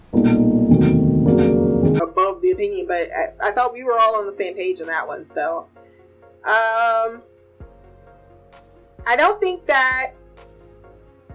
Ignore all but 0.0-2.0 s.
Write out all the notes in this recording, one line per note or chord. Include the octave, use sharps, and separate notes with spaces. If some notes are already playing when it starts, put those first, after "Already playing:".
B1 A#2 G3 A#3 D#4
E1 D2 C3 D#3 F#3
F2 C#3 F#3 A#3 D4
C3 D#3 G#3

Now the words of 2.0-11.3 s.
above the opinion, but I, I thought we were all on the same page on that one. So, um, I don't think that